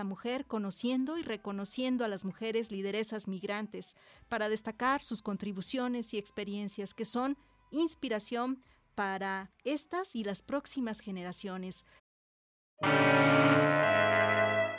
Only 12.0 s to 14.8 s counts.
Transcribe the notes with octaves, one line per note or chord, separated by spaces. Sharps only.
A#2 D3 G3 C#4 D#5
F2
G#2 E5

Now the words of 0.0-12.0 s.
la Mujer conociendo y reconociendo a las mujeres lideresas migrantes para destacar sus contribuciones y experiencias que son inspiración para estas y las próximas generaciones,